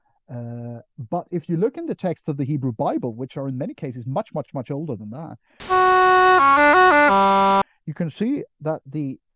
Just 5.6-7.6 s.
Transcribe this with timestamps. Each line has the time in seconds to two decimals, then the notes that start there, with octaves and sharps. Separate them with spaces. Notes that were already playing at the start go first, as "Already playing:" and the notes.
5.71 F#4
6.39 C#4
6.57 D4
6.74 F#4
6.92 D4
7.09 G3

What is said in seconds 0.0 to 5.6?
Uh, but if you look in the texts of the Hebrew Bible, which are in many cases much, much, much older than that,